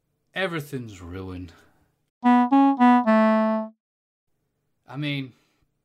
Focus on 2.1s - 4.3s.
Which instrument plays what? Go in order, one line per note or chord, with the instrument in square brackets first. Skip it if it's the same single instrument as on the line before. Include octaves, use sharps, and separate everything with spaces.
[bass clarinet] B3
C#4
B3
A3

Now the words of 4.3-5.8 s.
I mean,